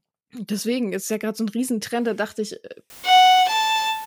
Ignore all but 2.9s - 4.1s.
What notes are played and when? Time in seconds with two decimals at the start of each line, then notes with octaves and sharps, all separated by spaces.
3.06 F#5
3.49 A5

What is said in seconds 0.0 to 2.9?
deswegen ist ja gerade so ein Riesentrend, da dachte ich,